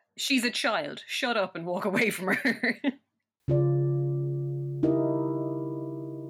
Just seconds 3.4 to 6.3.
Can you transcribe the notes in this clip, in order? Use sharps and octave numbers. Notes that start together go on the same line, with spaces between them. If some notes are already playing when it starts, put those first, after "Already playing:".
C#3 F4 D5
D#4 E4 G4 A#4 D#5